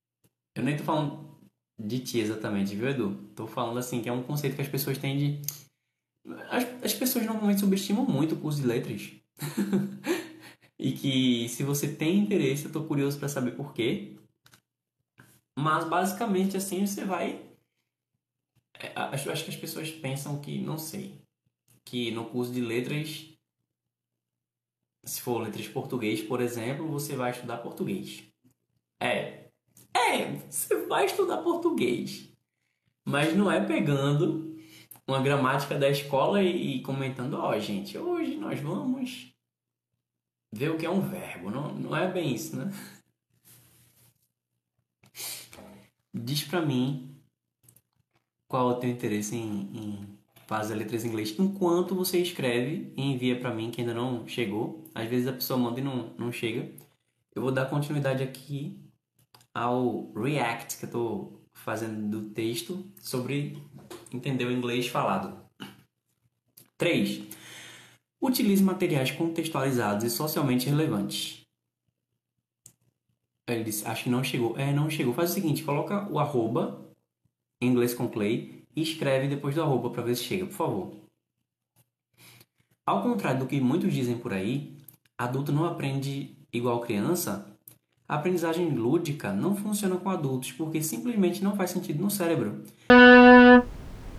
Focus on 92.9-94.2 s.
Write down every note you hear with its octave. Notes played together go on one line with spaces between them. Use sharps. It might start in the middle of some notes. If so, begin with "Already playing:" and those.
Already playing: B3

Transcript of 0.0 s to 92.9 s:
Eu nem tô falando de ti exatamente, viu, Edu? Tô falando assim que é um conceito que as pessoas têm de. As, as pessoas normalmente subestimam muito o curso de letras. e que se você tem interesse, eu tô curioso para saber por quê. Mas basicamente assim você vai. É, acho, acho que as pessoas pensam que, não sei, que no curso de letras, se for letras português, por exemplo, você vai estudar português. É, é, você vai estudar português. Mas não é pegando uma gramática da escola e, comentando, ó, oh, gente, hoje nós vamos ver o que é um verbo. Não, não é bem isso, né? Diz para mim qual é o teu interesse em, em fazer letras em inglês enquanto você escreve e envia para mim que ainda não chegou. Às vezes a pessoa manda e não, não chega. Eu vou dar continuidade aqui ao React que eu tô fazendo do texto sobre entender o inglês falado. 3. Utilize materiais contextualizados e socialmente relevantes. Ele disse, acho que não chegou. É, não chegou. Faz o seguinte, coloca o arroba, em inglês com clay, e escreve depois do arroba para ver se chega, por favor. Ao contrário do que muitos dizem por aí, adulto não aprende igual criança. A aprendizagem lúdica não funciona com adultos porque simplesmente não faz sentido no cérebro.